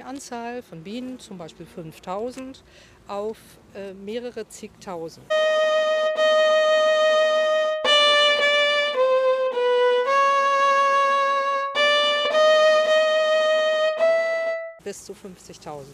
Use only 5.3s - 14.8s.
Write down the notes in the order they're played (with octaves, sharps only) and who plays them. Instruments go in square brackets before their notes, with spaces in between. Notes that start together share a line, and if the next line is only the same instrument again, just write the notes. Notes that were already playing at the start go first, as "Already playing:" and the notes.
Already playing: [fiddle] D#5
D#5
D5
D5
C5
B4
C#5
D5
D#5
D#5
E5